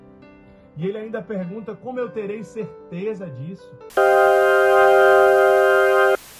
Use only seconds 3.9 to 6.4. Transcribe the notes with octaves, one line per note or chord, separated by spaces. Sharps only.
G4 C5 D#5 F5 G5